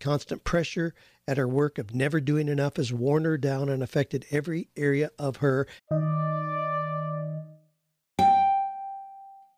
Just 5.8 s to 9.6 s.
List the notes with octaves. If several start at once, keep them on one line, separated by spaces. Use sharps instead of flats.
D#3 D5 D#5
G5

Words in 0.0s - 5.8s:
constant pressure at her work of never doing enough has worn her down and affected every area of her